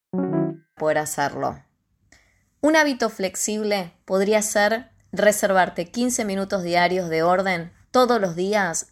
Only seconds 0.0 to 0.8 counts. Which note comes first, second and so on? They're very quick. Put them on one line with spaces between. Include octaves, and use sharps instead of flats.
F#3 C#4 F#4 D#3 E4